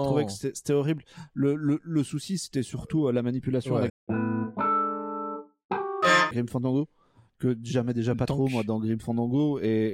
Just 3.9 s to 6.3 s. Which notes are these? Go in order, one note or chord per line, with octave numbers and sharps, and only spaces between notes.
A2 B3
G#3 D4 A4
F#4 G4
D3 F3 D#4 D#5